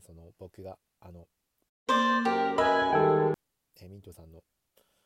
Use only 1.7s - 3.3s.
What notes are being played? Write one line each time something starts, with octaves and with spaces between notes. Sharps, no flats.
A#3 C5 D5
F#2 G4 A#4
A#4 B4 D#5 E5 G#5 B5
D#3 G3 G#3 A4 G5